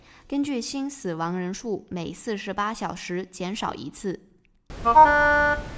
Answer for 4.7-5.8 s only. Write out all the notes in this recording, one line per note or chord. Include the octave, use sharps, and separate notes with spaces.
A#3
D#4
D4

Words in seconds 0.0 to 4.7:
根据新死亡人数每四十八小时减少一次。